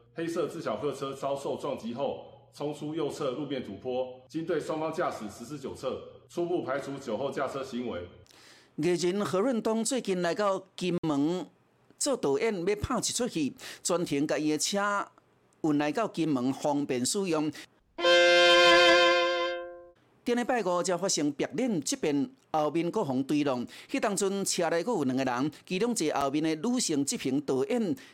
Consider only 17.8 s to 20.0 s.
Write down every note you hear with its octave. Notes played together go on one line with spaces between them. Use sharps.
F4 C5